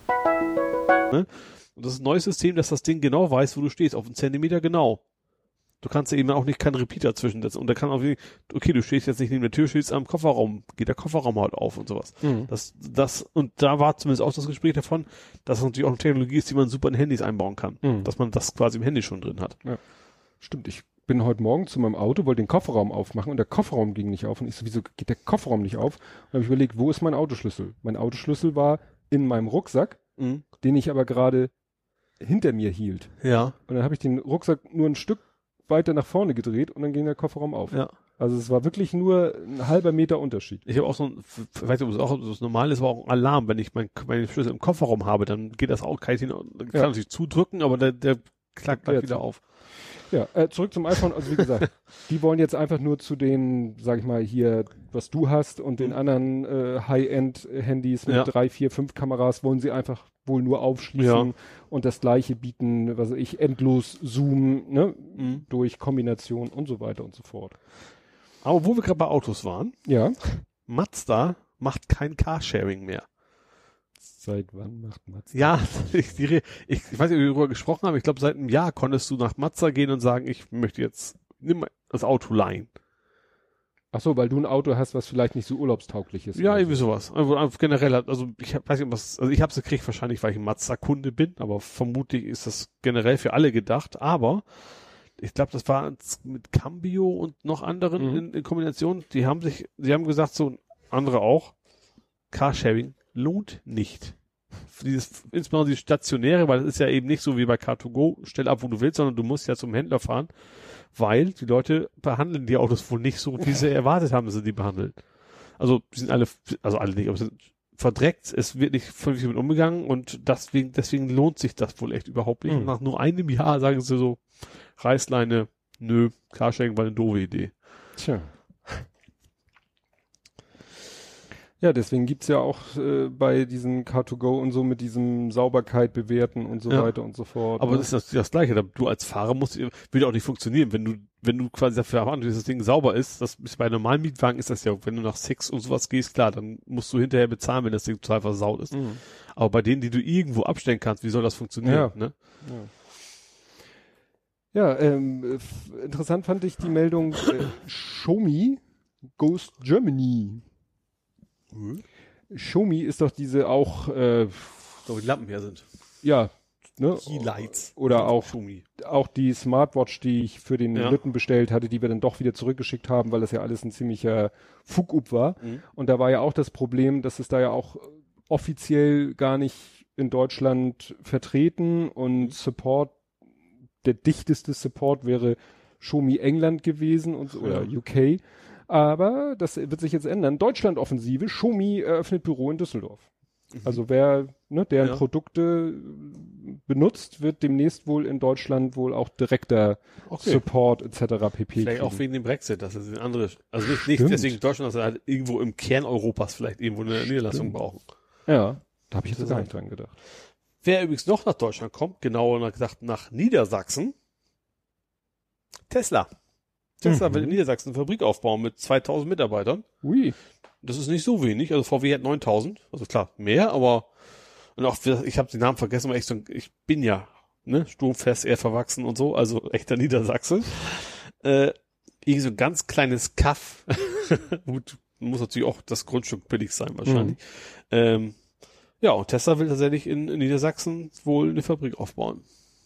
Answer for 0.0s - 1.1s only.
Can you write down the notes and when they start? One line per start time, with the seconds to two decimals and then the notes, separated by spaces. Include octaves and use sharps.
0.09 B4 F#5 B5
0.25 E4 E5 G#5
0.41 E4
0.57 B4 C#5
0.73 B4
0.89 E4 C#5 F#5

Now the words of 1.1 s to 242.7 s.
ne? Und das ist ein neues System, dass das Ding genau weiß, wo du stehst, auf einen Zentimeter genau. Du kannst ja eben auch nicht keinen Repeater zwischensetzen. Und da kann auch, wie- okay, du stehst jetzt nicht neben der Tür, stehst am Kofferraum, geht der Kofferraum halt auf und sowas. Mhm. Das, das, und da war zumindest auch das Gespräch davon, dass es natürlich auch eine Technologie ist, die man super in Handys einbauen kann. Mhm. Dass man das quasi im Handy schon drin hat. Stimmt, ich bin heute Morgen zu meinem Auto, wollte den Kofferraum aufmachen und der Kofferraum ging nicht auf. Und ich so, wieso geht der Kofferraum nicht auf? Und habe ich überlegt, wo ist mein Autoschlüssel? Mein Autoschlüssel war in meinem Rucksack, Mhm. den ich aber gerade hinter mir hielt. Ja, Und dann habe ich den Rucksack nur ein Stück weiter nach vorne gedreht und dann ging der Kofferraum auf. ja. Also es war wirklich nur ein halber Meter Unterschied. Ich habe auch so ein, ich weiß nicht, ob es auch so normal ist, aber auch ein Alarm. Wenn ich mein, meine Schlüssel im Kofferraum habe, dann geht das auch, kann ich dann kann Ja. natürlich zudrücken, aber der, der klackt gleich wieder auf. Ja, äh, zurück zum iPhone. Also wie gesagt, die wollen jetzt einfach nur zu den, sag ich mal, hier, was du hast und den anderen äh, High-End-Handys mit Ja. drei, vier, fünf Kameras wollen sie einfach wohl nur aufschließen Ja. und das gleiche bieten, was ich, endlos Zoom, ne, Mhm. durch Kombination und so weiter und so fort. Aber wo wir gerade bei Autos waren, Ja. Mazda macht kein Carsharing mehr. Seit wann macht Mazda? Ja, ich, ich, ich weiß nicht, ob wir darüber gesprochen haben. Ich glaube, seit einem Jahr konntest du nach Mazda gehen und sagen, ich möchte jetzt nimm mal das Auto leihen. Ach so, weil du ein Auto hast, was vielleicht nicht so urlaubstauglich ist. Ja, irgendwie sowas. Also einfach generell hat, also ich hab, weiß nicht, was, also ich habe es gekriegt wahrscheinlich, weil ich ein Mazda-Kunde bin, aber vermutlich ist das generell für alle gedacht. Aber ich glaube, das war mit Cambio und noch anderen Mhm. in, in Kombination. Die haben sich, sie haben gesagt, so andere auch, Carsharing lohnt nicht. Dieses, insbesondere die stationäre, weil es ist ja eben nicht so wie bei Car2Go, stell ab, wo du willst, sondern du musst ja zum Händler fahren, weil die Leute behandeln die Autos wohl nicht so, wie sie erwartet haben, dass sie die behandeln. Also, die sind alle, also alle nicht, aber sind verdreckt, es wird nicht vernünftig mit umgegangen und deswegen, deswegen lohnt sich das wohl echt überhaupt nicht. Mhm. Nach nur einem Jahr sagen sie so, Reißleine, nö, Carsharing war eine doofe Idee. Tja. Ja, deswegen gibt's ja auch äh, bei diesen Car2Go und so mit diesem Sauberkeit bewerten und so Ja. weiter und so fort. Aber ne? das ist das, das Gleiche. Du als Fahrer musst, würde auch nicht funktionieren, wenn du, wenn du quasi dafür verantwortlich dass das Ding sauber ist. Das ist bei normalen Mietwagen ist das ja, wenn du nach Sex und sowas gehst, klar, dann musst du hinterher bezahlen, wenn das Ding total versaut ist. Mhm. Aber bei denen, die du irgendwo abstellen kannst, wie soll das funktionieren? Ja. Ne? Ja, ähm, f- interessant fand ich die Meldung äh, Show Me Goes Germany. Show Me ist doch diese auch, äh, So, die Lampen hier sind. ja, ne? Keylights. Oder auch, auch die Smartwatch, die ich für den Ja. Lütten bestellt hatte, die wir dann doch wieder zurückgeschickt haben, weil das ja alles ein ziemlicher Fugup war. Mhm. Und da war ja auch das Problem, dass es da ja auch offiziell gar nicht in Deutschland vertreten Mhm. und Support, der dichteste Support wäre Shomi England gewesen und oder Ja. UK. Aber das wird sich jetzt ändern. Deutschland-Offensive, Shomi eröffnet Büro in Düsseldorf. Also wer ne, deren Mhm. Ja. Produkte benutzt, wird demnächst wohl in Deutschland wohl auch direkter Okay. Support etc. pp. Vielleicht auch kriegen. wegen dem Brexit, dass es in andere, also nicht, nicht Stimmt. deswegen Deutschland, dass sie halt irgendwo im Kern Europas vielleicht irgendwo eine Niederlassung brauchen. Ja, da habe ich jetzt gar nicht dran gedacht. Wer übrigens noch nach Deutschland kommt, genauer gesagt nach Niedersachsen, Tesla. Tesla Mhm. will in Niedersachsen eine Fabrik aufbauen mit 2000 Mitarbeitern. Ui. Das ist nicht so wenig. Also VW hat 9000. Also klar, mehr, aber und auch, ich habe den Namen vergessen, aber echt so, ich bin ja ne, sturmfest, eher verwachsen und so, also echter Niedersachse. Äh, irgendwie so ein ganz kleines Kaff. Gut, muss natürlich auch das Grundstück billig sein wahrscheinlich. Ähm, ja, und Tesla will tatsächlich in, in Niedersachsen wohl eine Fabrik aufbauen.